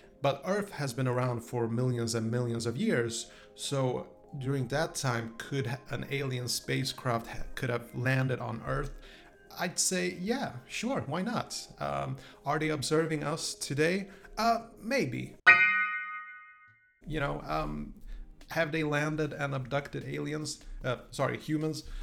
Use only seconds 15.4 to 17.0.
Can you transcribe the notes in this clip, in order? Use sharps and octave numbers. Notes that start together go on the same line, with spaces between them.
D#6 F#6 A#6 C7 D7 D#7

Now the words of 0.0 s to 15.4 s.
but earth has been around for millions and millions of years so during that time could an alien spacecraft ha- could have landed on earth I'd say, yeah, sure, why not? Um, are they observing us today? Uh, maybe.